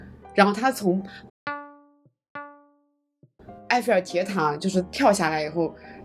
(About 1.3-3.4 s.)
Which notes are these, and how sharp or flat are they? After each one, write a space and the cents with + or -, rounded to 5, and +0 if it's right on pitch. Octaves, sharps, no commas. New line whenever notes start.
D4 -30
D4 -30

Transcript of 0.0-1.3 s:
然后他从